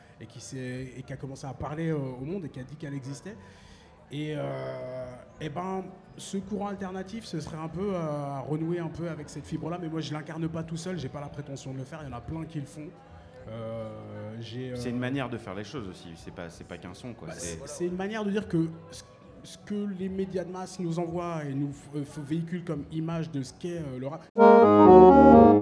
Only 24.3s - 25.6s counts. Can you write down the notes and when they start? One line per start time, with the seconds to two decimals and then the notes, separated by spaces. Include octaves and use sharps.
24.38 G#3 A#3 A#4
24.61 G#2 G#3 G#4
24.78 D#4
24.84 D#2 F#3 F#4
25.07 D#2 C#4
25.31 G#2 A#3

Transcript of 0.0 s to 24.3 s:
et qui et a commencé à parler euh, au monde et qui a dit qu'elle existait. Et, euh, eh ben, ce courant alternatif, ce serait un peu euh, à renouer un peu avec cette fibre-là, mais moi je l'incarne pas tout seul, j'ai pas la prétention de le faire, il y en a plein qui le font. Euh, C'est euh, une manière de faire les choses aussi. C'est pas, c'est pas qu'un son, quoi. bah, C'est- c'est c'est une manière de dire que ce- que les médias de masse nous envoient et nous euh, véhiculent comme image de ce qu'est euh, le rap.